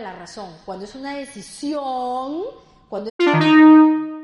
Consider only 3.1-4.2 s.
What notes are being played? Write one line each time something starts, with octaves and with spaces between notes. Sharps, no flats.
F4
D4
D#3
D#4